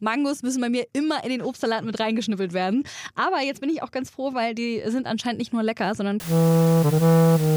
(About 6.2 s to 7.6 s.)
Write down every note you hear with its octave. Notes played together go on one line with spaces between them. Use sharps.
E3
D3
D#3
E3
D#3